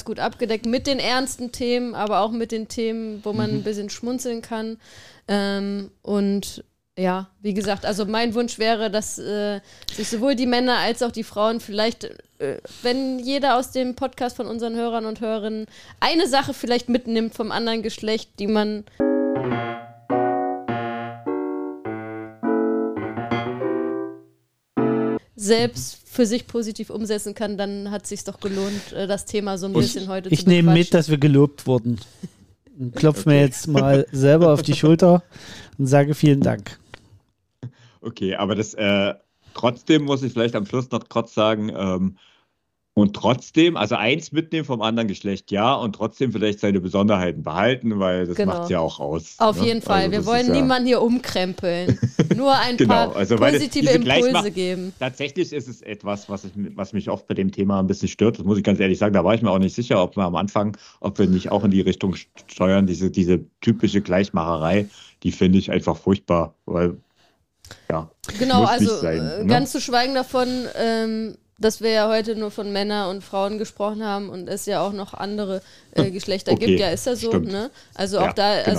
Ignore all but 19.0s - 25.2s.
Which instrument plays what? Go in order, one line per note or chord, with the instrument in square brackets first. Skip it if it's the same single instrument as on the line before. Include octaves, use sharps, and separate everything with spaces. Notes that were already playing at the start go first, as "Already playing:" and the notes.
Already playing: [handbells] C4 D#4 G#4 C#5
[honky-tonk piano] C3
B2
A#2
[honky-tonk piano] B2 [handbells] C#4 F#4 B4 D#5 F#5
[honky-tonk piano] A#2
[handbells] D4 F#4 A#4
[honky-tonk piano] A2
[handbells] A#3 C#4 E4 A4
[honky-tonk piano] G#2
A2
A#2
A#2
B2
[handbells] E4 G4 C5
[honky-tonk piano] C3 [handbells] A#3 C#4 E4 A4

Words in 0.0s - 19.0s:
gut abgedeckt, mit den ernsten Themen, aber auch mit den Themen, wo man mhm. ein bisschen schmunzeln kann. Ähm, und ja, wie gesagt, also mein Wunsch wäre, dass äh, sich sowohl die Männer als auch die Frauen vielleicht, äh, wenn jeder aus dem Podcast von unseren Hörern und Hörerinnen eine Sache vielleicht mitnimmt vom anderen Geschlecht, die man